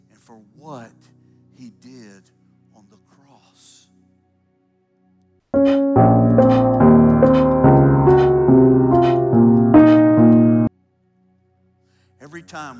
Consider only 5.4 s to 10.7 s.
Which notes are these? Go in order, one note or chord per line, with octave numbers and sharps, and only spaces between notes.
C#4
A#1
C4
D#2
C4
C#2
F#4
C3
F4
A#2
D#4
A#2